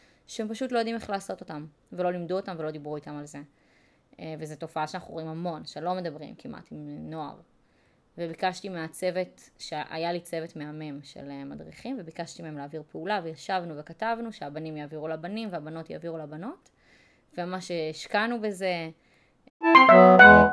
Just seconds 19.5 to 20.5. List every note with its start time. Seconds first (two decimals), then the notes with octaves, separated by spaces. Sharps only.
19.63 E4 A5
19.75 C4 C6
19.89 F#3 B3 E5
20.19 E2 G#3 B4 F#5